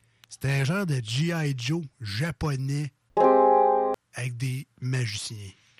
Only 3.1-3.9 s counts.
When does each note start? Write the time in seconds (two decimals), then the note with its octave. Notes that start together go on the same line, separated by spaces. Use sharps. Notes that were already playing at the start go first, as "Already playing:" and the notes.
3.17 G#3
3.20 C4
3.24 G4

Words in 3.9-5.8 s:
avec des magiciens.